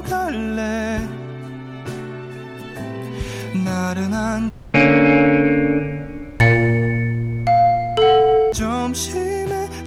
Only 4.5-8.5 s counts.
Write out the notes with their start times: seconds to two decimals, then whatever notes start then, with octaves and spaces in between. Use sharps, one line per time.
4.74 D3 A#3 C#4
6.40 A#2 A6 C#7
7.47 F5
7.97 A4 F#5